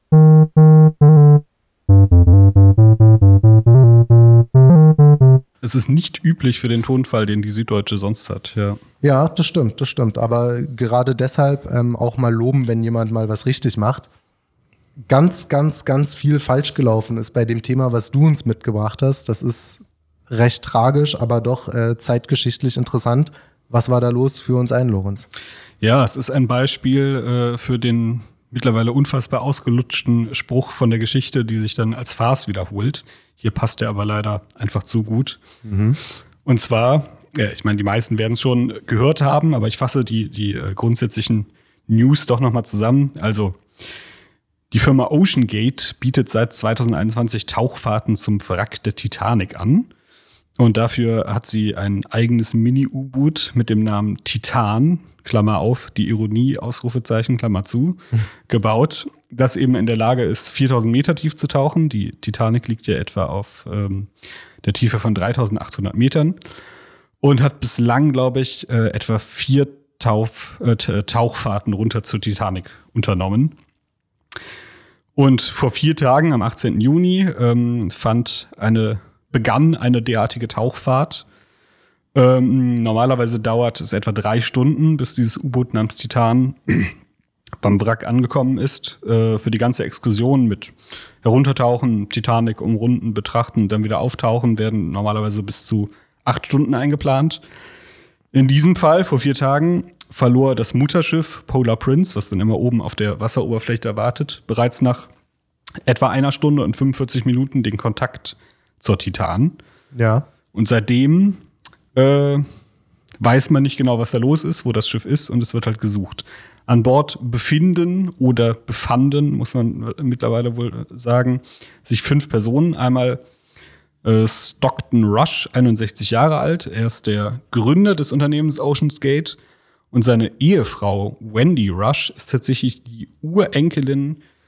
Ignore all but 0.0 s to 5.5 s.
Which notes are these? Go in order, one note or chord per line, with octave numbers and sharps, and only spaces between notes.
D#3
D#3
D3
D#3
D3
G2
F2
F2
G2
G2
A2
A2
G2
A2
A#2
C3
A#2
A#2
C3
F3
D#3
D3
C3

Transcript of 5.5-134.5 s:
Es ist nicht üblich für den Tonfall, den die Süddeutsche sonst hat, ja. Ja, das stimmt, das stimmt. Aber gerade deshalb ähm, auch mal loben, wenn jemand mal was richtig macht. Ganz, ganz, ganz viel falsch gelaufen ist bei dem Thema, was du uns mitgebracht hast. Das ist recht tragisch, aber doch äh, zeitgeschichtlich interessant. Was war da los für uns ein, Lorenz? Ja, es ist ein Beispiel äh, für den mittlerweile unfassbar ausgelutschten Spruch von der Geschichte, die sich dann als Farce wiederholt. Hier passt er aber leider einfach zu gut. Und zwar, ja, ich meine, die meisten werden es schon gehört haben, aber ich fasse die, die äh, grundsätzlichen News doch nochmal zusammen. Also, die Firma OceanGate bietet seit 2021 Tauchfahrten zum Wrack der Titanic an. Und dafür hat sie ein eigenes Mini-U-Boot mit dem Namen Titan, Klammer auf, die Ironie, Ausrufezeichen, Klammer zu, gebaut, das eben in der Lage ist, 4000 Meter tief zu tauchen. Die Titanic liegt ja etwa auf ähm, der Tiefe von 3800 Metern und hat bislang, glaube ich, äh, etwa vier Tauf, äh, T- Tauchfahrten runter zur Titanic unternommen. Und vor vier Tagen, am 18. Juni, ähm, fand eine, begann eine derartige Tauchfahrt. Ähm, normalerweise dauert es etwa drei Stunden, bis dieses U-Boot namens Titan beim Wrack angekommen ist. Äh, für die ganze Exkursion mit Heruntertauchen, Titanic umrunden, betrachten, dann wieder auftauchen, werden normalerweise bis zu acht Stunden eingeplant. In diesem Fall, vor vier Tagen, verlor das Mutterschiff Polar Prince, was dann immer oben auf der Wasseroberfläche wartet, bereits nach etwa einer Stunde und 45 Minuten den Kontakt zur Titan. Ja. Und seitdem äh, weiß man nicht genau, was da los ist, wo das Schiff ist und es wird halt gesucht. An Bord befinden oder befanden, muss man mittlerweile wohl sagen, sich fünf Personen. Einmal äh, Stockton Rush, 61 Jahre alt. Er ist der Gründer des Unternehmens Oceans Gate. Und seine Ehefrau Wendy Rush ist tatsächlich die Urenkelin